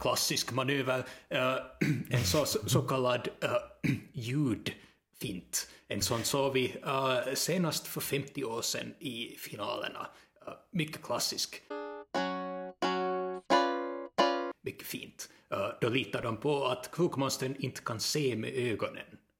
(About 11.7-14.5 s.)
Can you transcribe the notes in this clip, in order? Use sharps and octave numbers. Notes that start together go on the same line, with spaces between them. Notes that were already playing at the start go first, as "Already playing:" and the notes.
Already playing: D4 G#4
F#3 C#4 F#4
F#3 C#4 F#4
C#4 F4 B4 D5
C#4 F4 B4 D5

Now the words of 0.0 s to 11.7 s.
klassisk manöver. Uh, en så, så kallad uh, ljudfint. En sån såg vi uh, senast för 50 år sedan i finalerna. Uh, mycket klassisk,